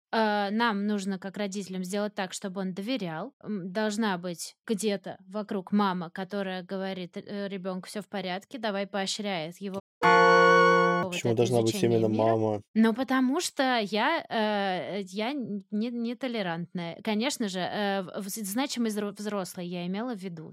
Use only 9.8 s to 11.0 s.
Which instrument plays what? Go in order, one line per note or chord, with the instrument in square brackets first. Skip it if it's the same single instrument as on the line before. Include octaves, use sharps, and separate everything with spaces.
[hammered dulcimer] F3 [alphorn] A#4 [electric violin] C#6 F#6